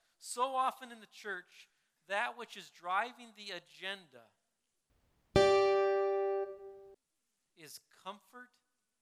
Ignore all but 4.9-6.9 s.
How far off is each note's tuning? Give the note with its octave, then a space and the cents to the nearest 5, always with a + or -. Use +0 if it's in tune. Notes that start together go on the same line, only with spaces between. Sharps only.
G4 +0 D5 -5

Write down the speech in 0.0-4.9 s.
so often in the church, that which is driving the agenda